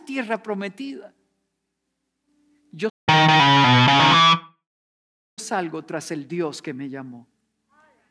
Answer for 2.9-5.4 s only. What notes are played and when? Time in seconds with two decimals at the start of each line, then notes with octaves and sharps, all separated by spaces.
3.09 D#3
3.28 D#3
3.40 C#3
3.64 B2
3.88 C#3
4.00 D#3
4.11 E3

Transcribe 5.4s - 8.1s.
salgo tras el Dios que me llamó.